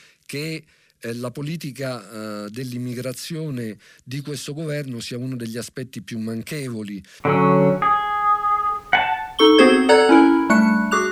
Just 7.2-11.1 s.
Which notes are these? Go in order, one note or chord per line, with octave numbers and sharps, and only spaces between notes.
D3 F#3 C#4
G#4
F#5 G#5 A5
D#4 A4 C#6 G7
B3 C4 F#4 G#4 C5 G#6
A4 D5 F#5 A#5 F#6 G#6
C#4 E4 A#4
G3 A3 D4 F#6 C#7
F#4 G#4 D6 F#6 F7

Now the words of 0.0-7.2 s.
che eh, la politica eh, dell'immigrazione di questo governo sia uno degli aspetti più manchevoli